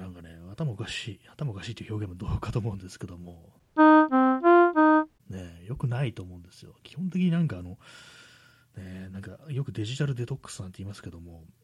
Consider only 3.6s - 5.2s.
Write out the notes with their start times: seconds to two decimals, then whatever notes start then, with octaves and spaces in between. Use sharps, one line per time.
3.78 D#4
4.11 C4
4.43 F4
4.76 D#4